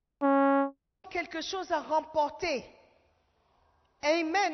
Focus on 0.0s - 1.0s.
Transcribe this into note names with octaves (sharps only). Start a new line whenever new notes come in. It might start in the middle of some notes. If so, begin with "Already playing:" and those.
C#4